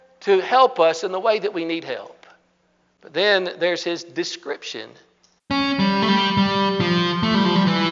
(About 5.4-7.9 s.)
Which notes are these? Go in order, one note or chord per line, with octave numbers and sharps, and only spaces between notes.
C#4
G3
A3
G3
G3
F3
A3
G3
F3
G3
E3